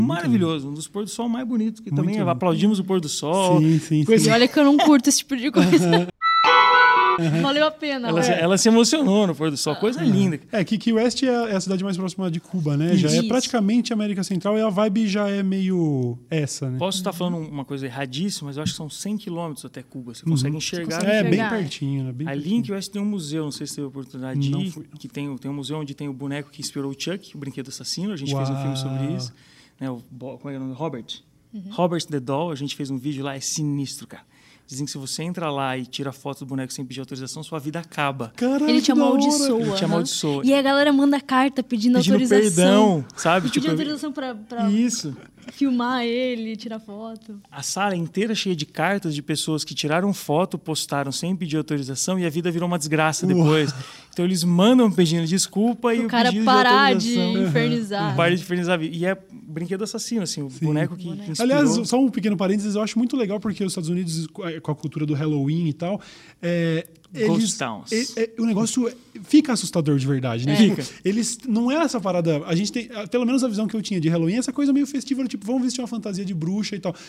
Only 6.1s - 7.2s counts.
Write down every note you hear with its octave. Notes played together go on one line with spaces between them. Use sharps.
E6 B6
G4 G#4 B4 A5 C6 C#6
A#4 F#6
F#4 D6